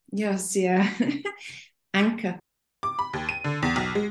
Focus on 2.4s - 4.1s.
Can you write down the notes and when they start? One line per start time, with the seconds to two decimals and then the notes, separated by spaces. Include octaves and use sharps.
2.83 D6
2.99 B5
3.13 D#2
3.29 D#7
3.44 D3
3.62 E2
3.76 B1
3.95 G#3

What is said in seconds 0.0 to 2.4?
ja, sehr Anker,